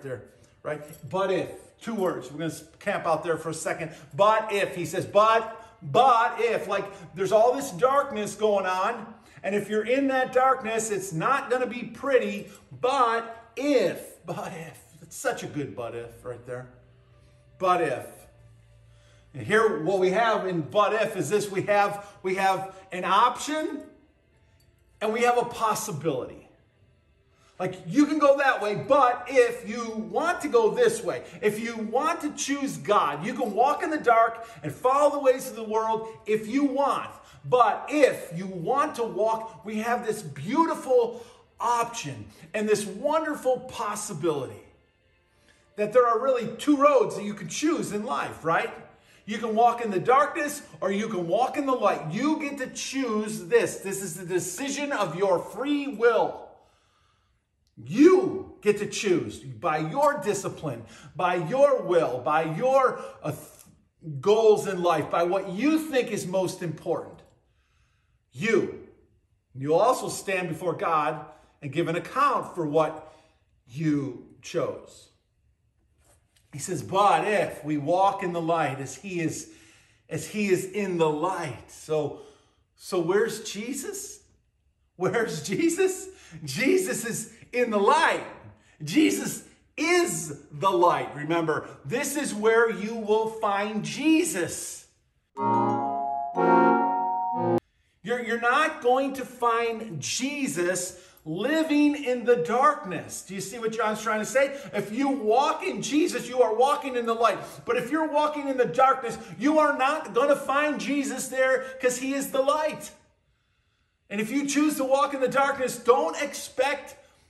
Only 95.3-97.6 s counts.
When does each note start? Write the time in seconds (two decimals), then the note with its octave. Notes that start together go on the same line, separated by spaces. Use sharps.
95.37 A#2 G#3 C#4 G#4 A#5 C#6
95.54 G#5 B5
95.69 F5 G#5
96.35 F3 A#3 C#4 F#4 A#4 F#5 A#5
97.33 A#2 F3 B3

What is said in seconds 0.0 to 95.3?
there right? But if, two words, we're going to camp out there for a second. But if, he says, but, but if, like there's all this darkness going on, and if you're in that darkness, it's not going to be pretty, but if, but if, it's such a good but if right there. But if. And here what we have in but if is this we have we have an option and we have a possibility. Like you can go that way, but if you want to go this way, if you want to choose God, you can walk in the dark and follow the ways of the world if you want. But if you want to walk, we have this beautiful option and this wonderful possibility that there are really two roads that you can choose in life, right? You can walk in the darkness or you can walk in the light. You get to choose this. This is the decision of your free will. You get to choose by your discipline, by your will, by your uh, goals in life, by what you think is most important. You. You'll also stand before God and give an account for what you chose. He says, but if we walk in the light as he is, as he is in the light. So, so where's Jesus? Where's Jesus? Jesus is in the light. Jesus is the light. Remember, this is where you will find Jesus.